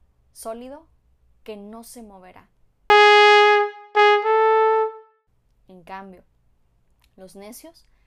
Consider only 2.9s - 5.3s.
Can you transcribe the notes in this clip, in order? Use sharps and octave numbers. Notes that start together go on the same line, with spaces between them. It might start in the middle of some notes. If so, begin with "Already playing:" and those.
Already playing: G#4
G#4
A4